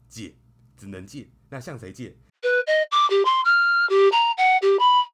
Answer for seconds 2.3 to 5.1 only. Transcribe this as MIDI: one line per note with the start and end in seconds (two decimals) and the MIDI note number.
2.43 2.60 71
2.67 2.83 75
2.92 3.08 86
3.10 3.23 67
3.25 3.41 84
3.45 3.88 89
3.90 4.09 67
4.12 4.32 82
4.37 4.57 78
4.62 4.77 67
4.79 5.01 83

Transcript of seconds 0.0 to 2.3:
借，只能借。那向谁借？